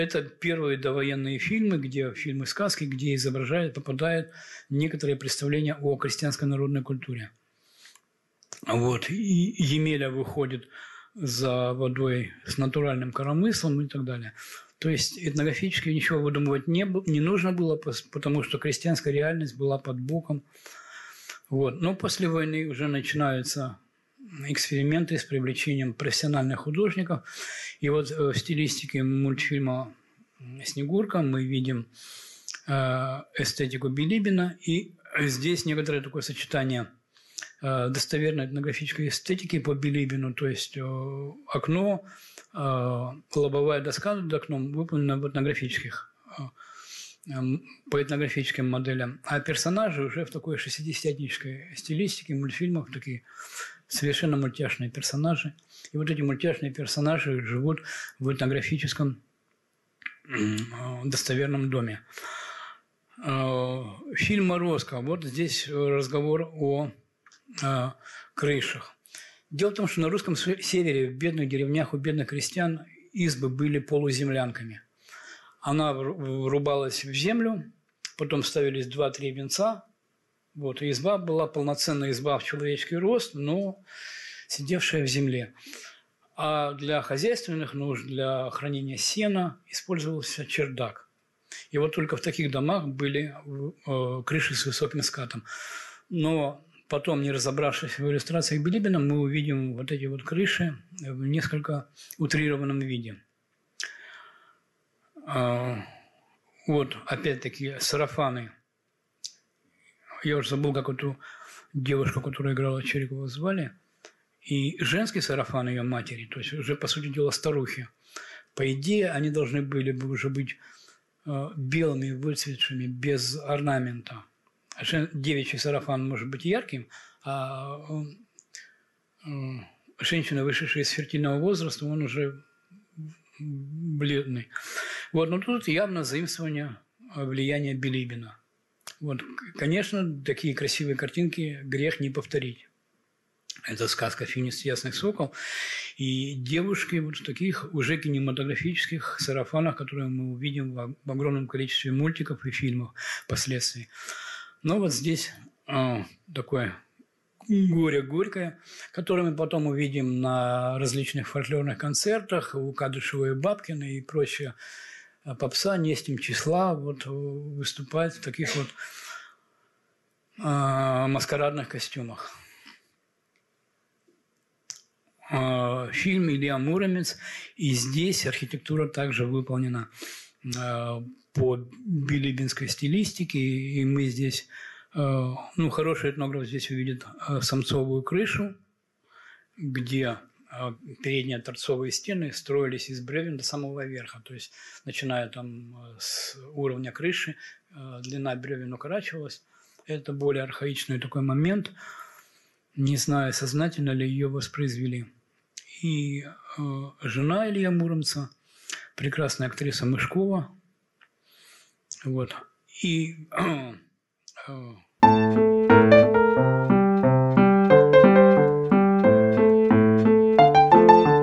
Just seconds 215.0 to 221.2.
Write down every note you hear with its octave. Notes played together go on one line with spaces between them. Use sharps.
A2 A5
A3
A2 A#4
D5
A3
A#4
C3
G3
C3
G3
D3 C5
C5
G3
C5
D3
G3
A2 C5
A3
A2
A3
D3 F5
G5
F3 A3 A5
A5
D3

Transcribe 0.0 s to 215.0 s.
Это первые довоенные фильмы, где фильмы сказки, где изображают, попадают некоторые представления о крестьянской народной культуре. Вот. И Емеля выходит за водой с натуральным коромыслом и так далее. То есть этнографически ничего выдумывать не, не нужно было, потому что крестьянская реальность была под боком. Вот. Но после войны уже начинаются эксперименты с привлечением профессиональных художников. И вот э, в стилистике мультфильма «Снегурка» мы видим э, эстетику Билибина, и здесь некоторое такое сочетание э, достоверной этнографической эстетики по Билибину, то есть окно, лобовая доска над окном выполнена в этнографических по этнографическим моделям, а персонажи уже в такой шестидесятнической стилистике мультфильмов, такие совершенно мультяшные персонажи. И вот эти мультяшные персонажи живут в этнографическом достоверном доме. А, фильм «Морозко». Вот здесь разговор о крышах. Дело в том, что на русском севере, в бедных деревнях у бедных крестьян избы были полуземлянками. Она врубалась в землю, потом ставились два-три венца, вот, и изба была полноценная изба в человеческий рост, но сидевшая в земле. А для хозяйственных нужд, для хранения сена использовался чердак. И вот только в таких домах были э, крыши с высоким скатом. Но потом, не разобравшись в иллюстрациях Билибина, мы увидим вот эти вот крыши в несколько утрированном виде. Э, вот, опять-таки, сарафаны– я уже забыл, как эту девушку, которая играла Черикова, звали. И женский сарафан ее матери, то есть уже, по сути дела, старухи. По идее, они должны были бы уже быть э, белыми, выцветшими, без орнамента. Девичий сарафан может быть ярким, а э, женщина, вышедшая из фертильного возраста, он уже бледный. Вот, но тут явно заимствование влияния Билибина– вот, конечно, такие красивые картинки грех не повторить. Это сказка «Финист ясный сокол». И девушки вот в таких уже кинематографических сарафанах, которые мы увидим в огромном количестве мультиков и фильмов впоследствии. Но вот здесь э, такое горе горькое, которое мы потом увидим на различных фольклорных концертах у Кадышева и Бабкина и прочее а попса не с тем числа вот, выступать в таких вот э, маскарадных костюмах. Э, фильм «Илья Муромец», и здесь архитектура также выполнена э, по билибинской стилистике, и мы здесь, ну, хороший этнограф здесь увидит э, самцовую крышу, где а передние торцовые стены строились из бревен до самого верха. То есть, начиная там э, с уровня крыши, э, длина бревен укорачивалась. Это более архаичный такой момент. Не знаю, сознательно ли ее воспроизвели. и э, жена Илья Муромца, прекрасная актриса Мышкова. Вот. И э, э,